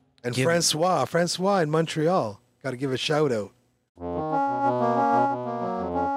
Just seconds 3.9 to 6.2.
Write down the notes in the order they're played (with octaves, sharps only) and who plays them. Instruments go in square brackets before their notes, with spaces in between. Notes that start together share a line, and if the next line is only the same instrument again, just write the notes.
[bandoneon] F2
D#3
C#4
B2
B2
A#3
C#4
B2
B2
A#3
F#3
F2
C#4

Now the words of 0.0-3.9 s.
and give- Francois, Francois in Montreal. Got to give a shout out.